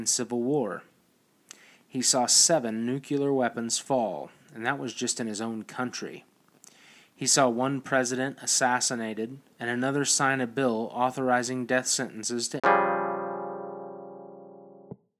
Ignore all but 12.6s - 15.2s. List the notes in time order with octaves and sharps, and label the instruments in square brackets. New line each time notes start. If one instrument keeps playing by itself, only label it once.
[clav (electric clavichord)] C#3 F3 G3 G#4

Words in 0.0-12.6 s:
Civil War. He saw seven nuclear weapons fall, and that was just in his own country. He saw one president assassinated and another sign a bill authorizing death sentences to